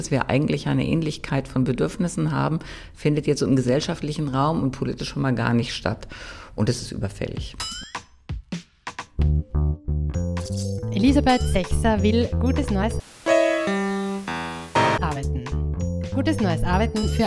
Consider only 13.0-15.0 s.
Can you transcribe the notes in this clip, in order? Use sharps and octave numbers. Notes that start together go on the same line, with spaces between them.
E4 C#5 D#5 E5
G3
E2
G#1 A2 C3 D#5 A#5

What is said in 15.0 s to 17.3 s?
Arbeiten. Gutes neues Arbeiten für,